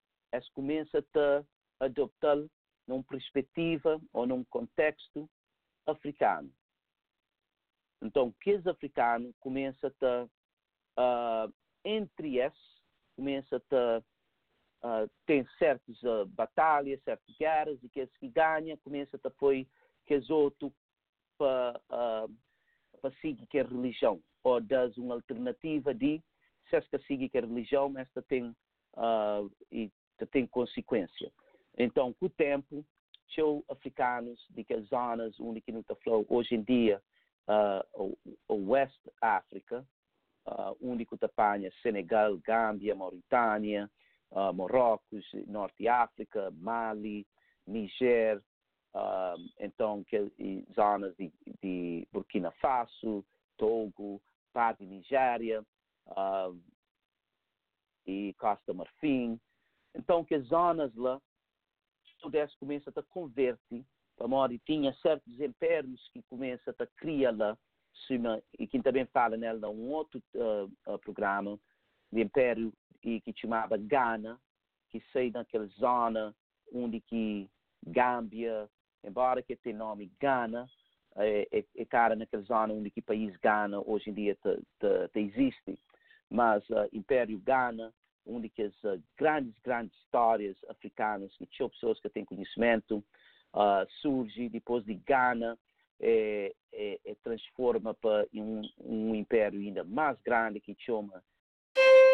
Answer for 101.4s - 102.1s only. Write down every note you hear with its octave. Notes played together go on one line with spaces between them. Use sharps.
C5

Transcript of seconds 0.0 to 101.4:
eles começam a adoptar numa perspectiva ou num contexto africano. Então, os africanos começam a, uh, entre esses, começam a uh, ter certas uh, batalhas, certas guerras, e que os que ganham começam a pôr que os outros para uh, seguir que a religião, ou das uma alternativa de se esta seguir que a religião, esta tem, uh, e tem consequência. Então, com o tempo, os africanos de que as zonas onde que não está hoje em dia, uh, West África, uh, onde que apanha Senegal, Gâmbia, Mauritânia, uh, Marrocos, Norte África, Mali, Niger, uh, então que zonas de, de, Burkina Faso, Togo, parte de Nigéria uh, e Costa Marfim. Então que as zonas lá, tudo isso começa a converter Amori tinha certos impérios que começam a criar lá, e que também fala nela num outro uh, programa, de império e que chamava Ghana, que sai daquela zona onde que Gâmbia, embora que tenha nome Ghana, é, é, é cara naquela zona onde que o país Ghana hoje em dia te, te, te existe, mas uh, Império Ghana, onde que as uh, grandes, grandes histórias africanas, que tinham pessoas que têm conhecimento, uh, surge depois de Ghana, é, é, é transforma para um, um, império ainda mais grande que chama